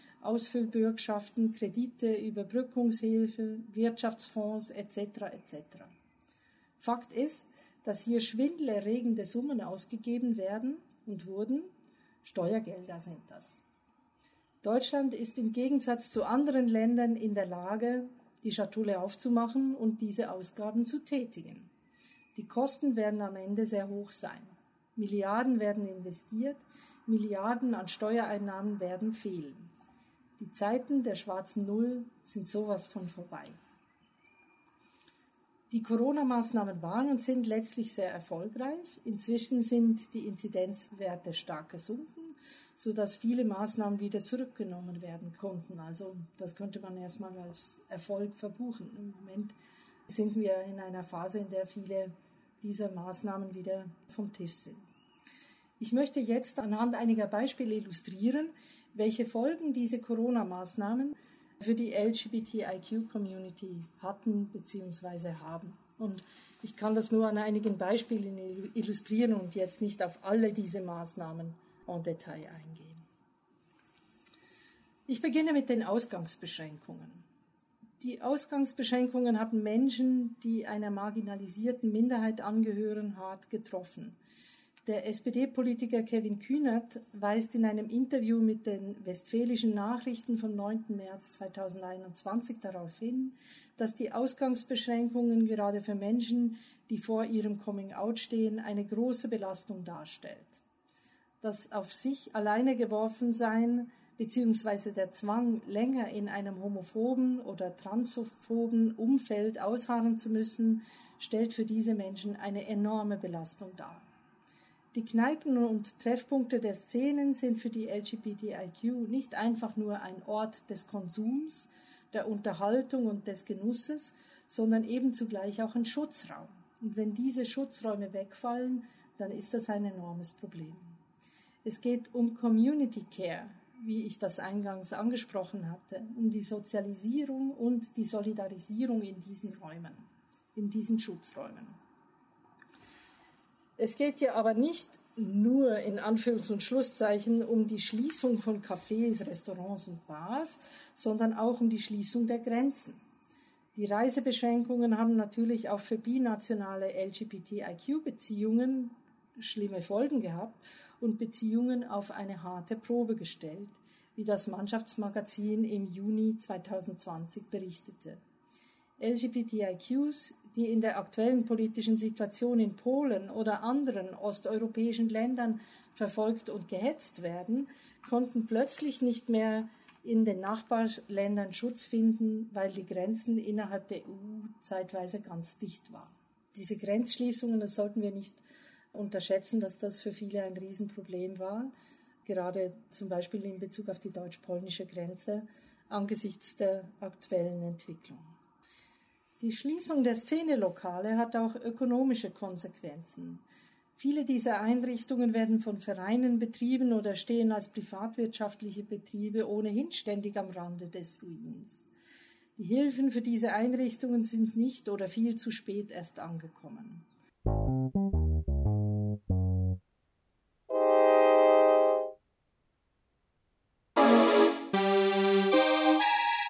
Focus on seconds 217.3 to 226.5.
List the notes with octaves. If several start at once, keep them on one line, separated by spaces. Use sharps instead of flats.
G#1
C3
G3
D#2
C#2
G#2
F#2
D#4 G4 G#4 C5 D#5
A#3 C#4 E4 G#4 D5
G3 G4
D#4 C5 G5 D6
G#5 A#5 G#6 B6 D7 E7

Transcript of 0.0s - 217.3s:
Ausfüllbürgschaften, Kredite, Überbrückungshilfe, Wirtschaftsfonds etc. etc. Fakt ist, dass hier schwindelerregende Summen ausgegeben werden und wurden. Steuergelder sind das. Deutschland ist im Gegensatz zu anderen Ländern in der Lage, die Schatulle aufzumachen und diese Ausgaben zu tätigen. Die Kosten werden am Ende sehr hoch sein. Milliarden werden investiert, Milliarden an Steuereinnahmen werden fehlen. Die Zeiten der schwarzen Null sind sowas von vorbei. Die Corona-Maßnahmen waren und sind letztlich sehr erfolgreich. Inzwischen sind die Inzidenzwerte stark gesunken, sodass viele Maßnahmen wieder zurückgenommen werden konnten. Also das könnte man erstmal als Erfolg verbuchen. Im Moment sind wir in einer Phase, in der viele dieser Maßnahmen wieder vom Tisch sind. Ich möchte jetzt anhand einiger Beispiele illustrieren, welche Folgen diese Corona-Maßnahmen für die LGBTIQ-Community hatten bzw. haben. Und ich kann das nur an einigen Beispielen illustrieren und jetzt nicht auf alle diese Maßnahmen en Detail eingehen. Ich beginne mit den Ausgangsbeschränkungen. Die Ausgangsbeschränkungen haben Menschen, die einer marginalisierten Minderheit angehören, hart getroffen. Der SPD-Politiker Kevin Kühnert weist in einem Interview mit den Westfälischen Nachrichten vom 9. März 2021 darauf hin, dass die Ausgangsbeschränkungen gerade für Menschen, die vor ihrem Coming-out stehen, eine große Belastung darstellt. Das auf sich alleine geworfen sein bzw. der Zwang, länger in einem homophoben oder transphoben Umfeld ausharren zu müssen, stellt für diese Menschen eine enorme Belastung dar. Die Kneipen und Treffpunkte der Szenen sind für die LGBTIQ nicht einfach nur ein Ort des Konsums, der Unterhaltung und des Genusses, sondern eben zugleich auch ein Schutzraum. Und wenn diese Schutzräume wegfallen, dann ist das ein enormes Problem. Es geht um Community Care, wie ich das eingangs angesprochen hatte, um die Sozialisierung und die Solidarisierung in diesen Räumen, in diesen Schutzräumen. Es geht ja aber nicht nur in Anführungs- und Schlusszeichen um die Schließung von Cafés, Restaurants und Bars, sondern auch um die Schließung der Grenzen. Die Reisebeschränkungen haben natürlich auch für binationale LGBTIQ-Beziehungen schlimme Folgen gehabt und Beziehungen auf eine harte Probe gestellt, wie das Mannschaftsmagazin im Juni 2020 berichtete. LGBTIQs, die in der aktuellen politischen Situation in Polen oder anderen osteuropäischen Ländern verfolgt und gehetzt werden, konnten plötzlich nicht mehr in den Nachbarländern Schutz finden, weil die Grenzen innerhalb der EU zeitweise ganz dicht waren. Diese Grenzschließungen, das sollten wir nicht unterschätzen, dass das für viele ein Riesenproblem war, gerade zum Beispiel in Bezug auf die deutsch-polnische Grenze angesichts der aktuellen Entwicklung. Die Schließung der Szenelokale hat auch ökonomische Konsequenzen. Viele dieser Einrichtungen werden von Vereinen betrieben oder stehen als privatwirtschaftliche Betriebe ohnehin ständig am Rande des Ruins. Die Hilfen für diese Einrichtungen sind nicht oder viel zu spät erst angekommen.